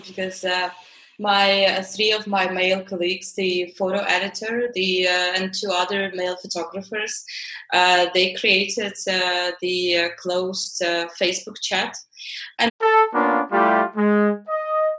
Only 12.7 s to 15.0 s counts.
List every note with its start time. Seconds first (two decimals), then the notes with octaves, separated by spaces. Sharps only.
12.82 A4
13.14 A#3 B3 C#4 D4 F4
13.52 G3 A3 E4 F4 G4
13.96 G#3
14.49 D#5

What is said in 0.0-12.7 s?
because uh, my uh, three of my male colleagues, the photo editor, the uh, and two other male photographers, uh, they created uh, the uh, closed uh, Facebook chat. I